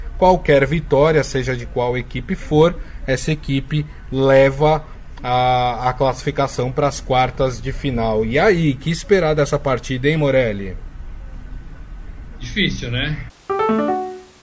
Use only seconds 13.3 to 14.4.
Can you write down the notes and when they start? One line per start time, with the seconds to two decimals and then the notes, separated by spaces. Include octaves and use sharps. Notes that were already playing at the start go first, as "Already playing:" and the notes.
13.50 G4
13.59 A4
13.69 A3
13.78 D4
13.88 F#4